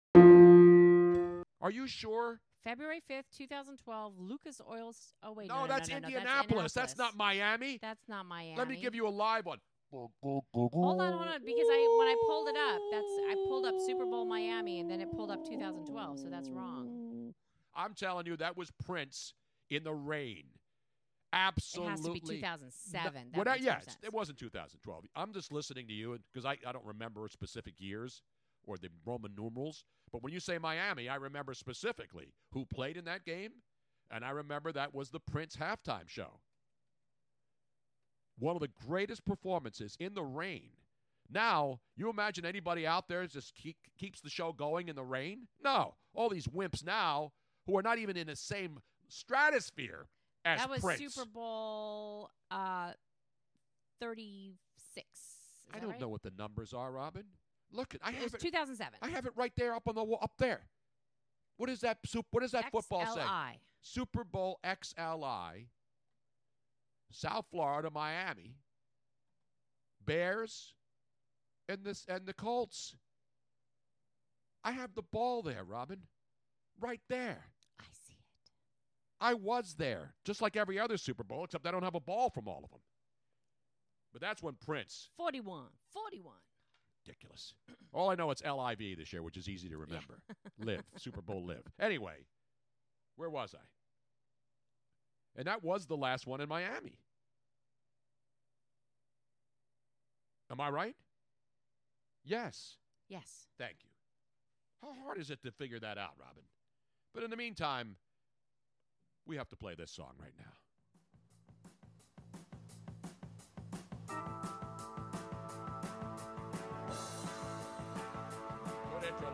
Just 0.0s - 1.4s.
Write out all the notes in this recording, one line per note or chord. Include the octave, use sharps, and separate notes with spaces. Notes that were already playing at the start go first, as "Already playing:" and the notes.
F3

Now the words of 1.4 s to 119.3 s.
Are you sure? February 5th, 2012, Lucas Oils. Oh, wait. no, No, no, that's no, no, no, Indianapolis. That's not Miami. That's not Miami. Let me give you a live one. Hold on, hold on, because I when I pulled it up, that's I pulled up Super Bowl Miami, and then it pulled up 2012, so that's wrong. I'm telling you, that was Prince in the rain. Absolutely, It has to be 2007. No, That well, that- makes more yes, sense. it wasn't 2012. I'm just listening to you because I, I don't remember specific years or the Roman numerals. But when you say Miami, I remember specifically who played in that game, and I remember that was the Prince halftime show. One of the greatest performances in the rain. Now, you imagine anybody out there just keep, keeps the show going in the rain? No. All these wimps now who are not even in the same stratosphere as that was Prince. Super Bowl uh, 36. Is I don't right? know what the numbers are, Robin. Look, at I It have was it. 2007. I have it right there up on the wall, up there. What is that? Sup- What does that football say? Super Bowl XLI, South Florida, Miami, Bears, and this and the Colts. I have the ball there, Robin, right there. I see it. I was there, just like every other Super Bowl, except I don't have a ball from all of them. But that's when Prince 41. 41. ridiculous. All I know it's LIV this year, which is easy to remember. live Super Bowl live. Anyway, where was I? And that was the last one in Miami. Am I right? Yes. Yes. Thank you. How hard is it to figure that out, Robin? But in the meantime, we have to play this song right now. Good intro.